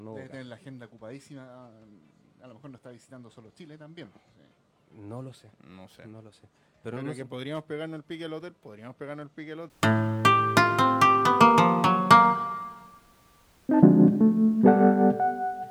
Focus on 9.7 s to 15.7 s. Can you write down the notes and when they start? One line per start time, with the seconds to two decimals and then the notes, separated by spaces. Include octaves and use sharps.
9.83 A2
10.25 G4
10.57 F4
10.78 C4
11.01 G4
11.25 B3
11.41 A#3
11.58 F3
11.84 F#3
12.11 A#3
13.69 C4 D#4 A5
13.82 D3 F3 G#3 C4 D4 F#4
14.21 A3
14.63 G3 B3 G4 A4 D5 F#5
15.20 F#5